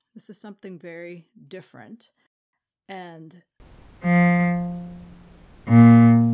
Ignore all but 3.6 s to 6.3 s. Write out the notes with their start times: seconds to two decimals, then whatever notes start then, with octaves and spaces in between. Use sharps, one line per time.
4.04 F3
5.68 A#2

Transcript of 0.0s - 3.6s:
This is something very different. And